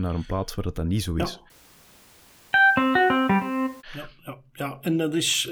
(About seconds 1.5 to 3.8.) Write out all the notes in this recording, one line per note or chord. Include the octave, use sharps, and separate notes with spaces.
G5
C4
F#4
C4
G3
C4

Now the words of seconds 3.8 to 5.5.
Ja, ja, ja, en dat is...